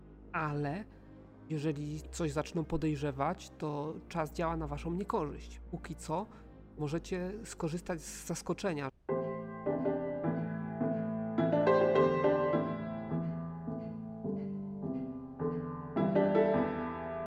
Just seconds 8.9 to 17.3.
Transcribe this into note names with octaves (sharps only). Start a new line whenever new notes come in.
A2 E3 G4 C5
E2 C3 E3 D4 G4
D4 G4
A2 E3 E4
A2 E3
A2 E3 E4
D4
G4 C5
G4 C5
E2 D3 G4 C5
D4 G4
A2 E3 E4
E2 E3
A2 E3
G2 D3
E2 C3 E3
E2 D3
G2 E3 E4
D4 G4
E4 A4
E2 E3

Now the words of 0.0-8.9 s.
ale jeżeli coś zaczną podejrzewać, to czas działa na waszą niekorzyść. Póki co możecie skorzystać z zaskoczenia,